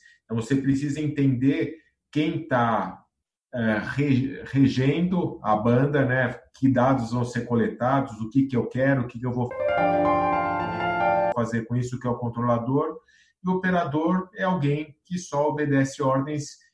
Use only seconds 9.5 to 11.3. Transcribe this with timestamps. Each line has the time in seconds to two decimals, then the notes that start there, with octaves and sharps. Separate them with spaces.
9.51 C5
9.60 D5
9.68 F5
9.77 G2 D3 F3 D5 G5
10.05 G5 C6
10.21 G5
10.33 F5 A5
10.59 A2 F3 F5 A5
10.80 F5 A5
11.00 D5 G5
11.11 F5